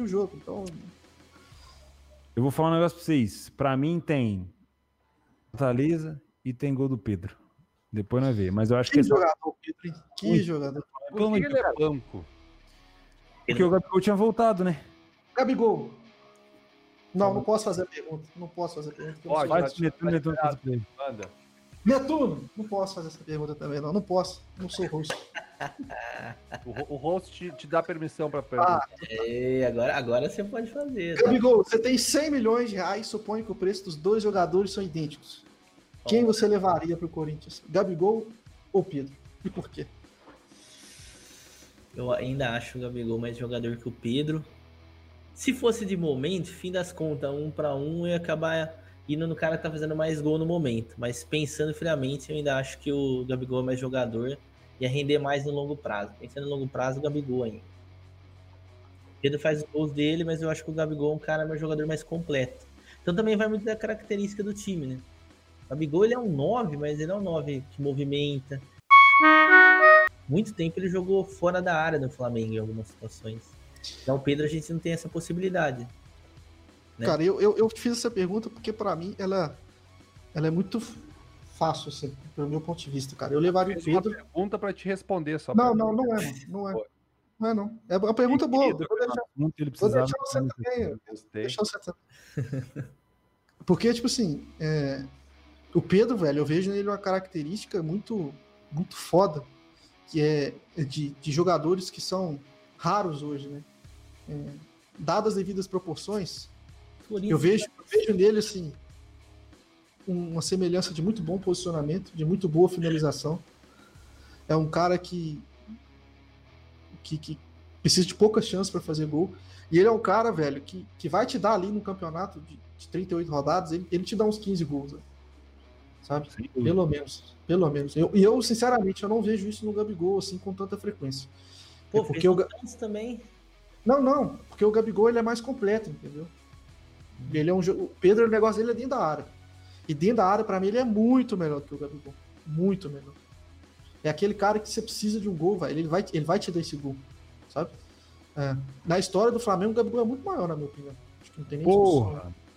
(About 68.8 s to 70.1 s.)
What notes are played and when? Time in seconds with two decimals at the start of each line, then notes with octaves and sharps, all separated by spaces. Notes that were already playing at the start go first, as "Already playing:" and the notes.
68.91 C#6
69.22 D#4
69.50 F#4
69.81 D#5